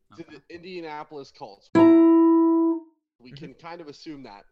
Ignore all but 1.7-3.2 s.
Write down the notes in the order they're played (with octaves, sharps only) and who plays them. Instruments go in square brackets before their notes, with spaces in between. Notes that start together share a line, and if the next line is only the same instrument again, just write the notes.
[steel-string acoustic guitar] E4 A#5